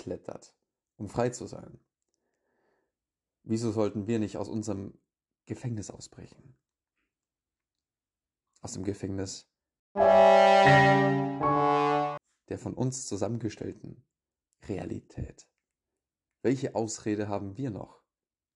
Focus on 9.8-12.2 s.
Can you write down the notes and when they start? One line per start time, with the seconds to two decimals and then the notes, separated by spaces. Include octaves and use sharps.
9.97 G3 C#5 E5 G#5
10.65 C#3 A#6
11.41 D3 G#5 C#6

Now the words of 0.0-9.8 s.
klettert, um frei zu sein. Wieso sollten wir nicht aus unserem Gefängnis ausbrechen? Aus dem Gefängnis